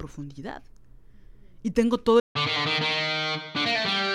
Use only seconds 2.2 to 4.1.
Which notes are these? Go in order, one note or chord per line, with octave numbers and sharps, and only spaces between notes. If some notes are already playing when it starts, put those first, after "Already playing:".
D3
D#3
D3
D#3
D#3
D3
A#3
A3
G3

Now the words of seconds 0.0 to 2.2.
profundidad. Y tengo todo